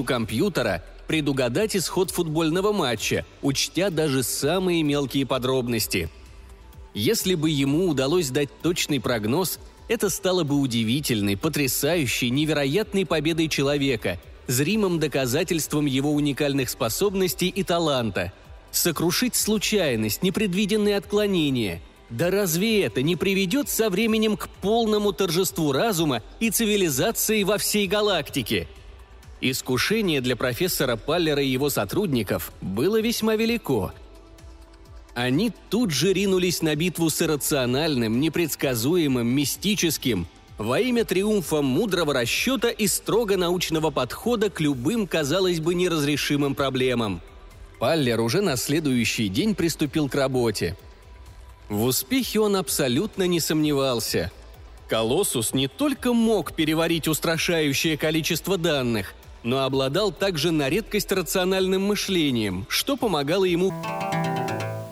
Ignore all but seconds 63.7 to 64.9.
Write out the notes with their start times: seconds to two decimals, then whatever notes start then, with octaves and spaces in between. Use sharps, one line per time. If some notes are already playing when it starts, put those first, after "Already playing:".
Already playing: E3
63.83 G3 A3
64.01 G3
64.12 E3
64.24 C3
64.36 B2
64.48 A2
64.60 A2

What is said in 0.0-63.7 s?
компьютера предугадать исход футбольного матча, учтя даже самые мелкие подробности– если бы ему удалось дать точный прогноз, это стало бы удивительной, потрясающей, невероятной победой человека, зримым доказательством его уникальных способностей и таланта. Сокрушить случайность, непредвиденные отклонения. Да разве это не приведет со временем к полному торжеству разума и цивилизации во всей галактике? Искушение для профессора Паллера и его сотрудников было весьма велико– они тут же ринулись на битву с иррациональным, непредсказуемым, мистическим, во имя триумфа мудрого расчета и строго научного подхода к любым, казалось бы, неразрешимым проблемам. Паллер уже на следующий день приступил к работе. В успехе он абсолютно не сомневался. Колоссус не только мог переварить устрашающее количество данных, но обладал также на редкость рациональным мышлением, что помогало ему